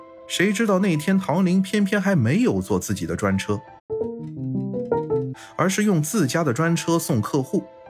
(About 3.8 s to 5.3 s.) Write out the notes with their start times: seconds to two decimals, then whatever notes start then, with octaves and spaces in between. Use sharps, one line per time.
3.90 A4
4.01 A#3 A#4
4.19 D#3
4.36 C3
4.55 G3
4.73 A#3 B4
4.92 D#3 A#4
5.09 C3 A4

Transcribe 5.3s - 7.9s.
而是用自家的专车送客户，